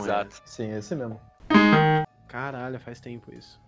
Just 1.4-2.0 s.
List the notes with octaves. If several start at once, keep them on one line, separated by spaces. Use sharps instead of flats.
G#3 D#4
D#3